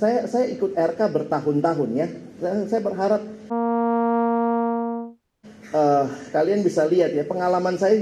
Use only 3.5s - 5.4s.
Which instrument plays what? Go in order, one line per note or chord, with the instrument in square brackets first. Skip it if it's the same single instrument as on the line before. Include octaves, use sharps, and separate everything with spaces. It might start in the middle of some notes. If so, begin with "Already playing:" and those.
Already playing: [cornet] A#3